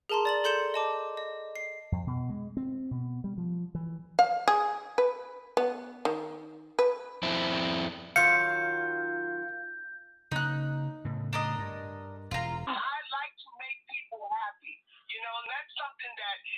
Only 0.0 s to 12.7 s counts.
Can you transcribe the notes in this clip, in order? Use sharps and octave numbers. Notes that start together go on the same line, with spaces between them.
G#4 A#4 A5 A#5 C6
D5 A6 F#7
A4 C6 G6 C#7 E7
D#5 A5 D6
D#5
C7
F2
B2
G#3
C4
B2
G3
F3
E3
F5
G#4
B4
B3
D#3
B4
F2 C4 E4
D#3 F#3 F4 F5 G6 C#7
C#3 A#3 D#4 F#6
A2 C#3
D4 A#4 D#5
G2
E1 F4 A#5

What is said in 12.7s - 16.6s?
I like to make people happy. You know, and that's something that